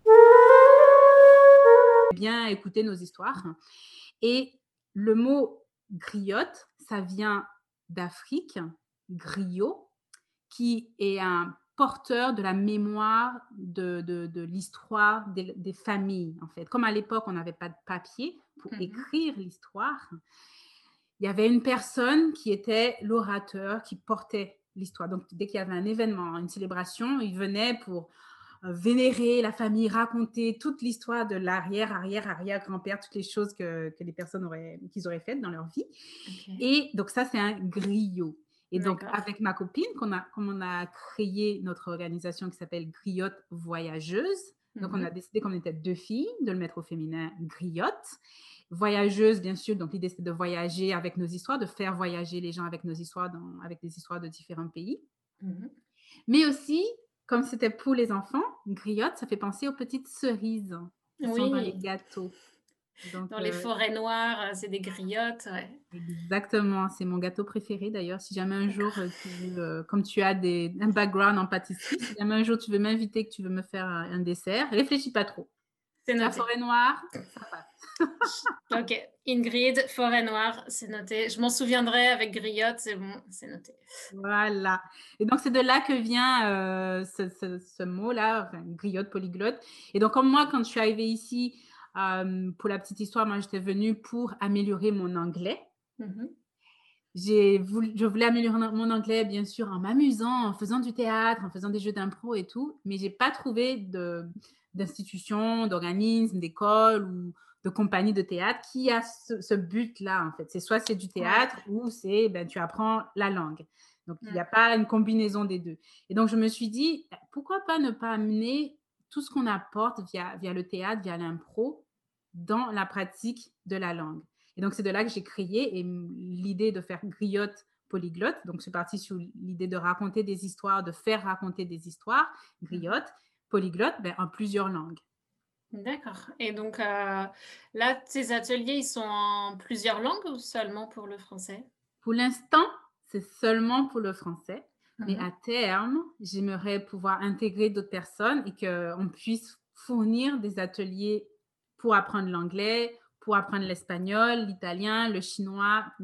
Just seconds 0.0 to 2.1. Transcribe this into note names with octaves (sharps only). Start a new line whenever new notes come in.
A4
A#4
B4
C5
C#5
D5
C#5
A#4
B4
A#4